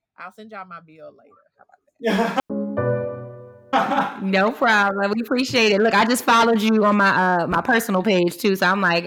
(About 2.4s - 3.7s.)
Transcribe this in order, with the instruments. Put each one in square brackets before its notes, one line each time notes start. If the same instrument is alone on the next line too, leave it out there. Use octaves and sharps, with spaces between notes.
[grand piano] G#3 C#4
B2 B4 D5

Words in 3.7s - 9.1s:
no problem. We appreciate it. Look i just followed you on my uh my personal page too so i'm like